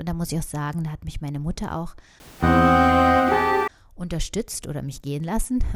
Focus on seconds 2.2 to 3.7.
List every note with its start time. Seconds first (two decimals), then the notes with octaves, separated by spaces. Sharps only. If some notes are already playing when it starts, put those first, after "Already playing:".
2.43 E2 C4 D#5 F#5 G5
3.32 G4 G#4 A5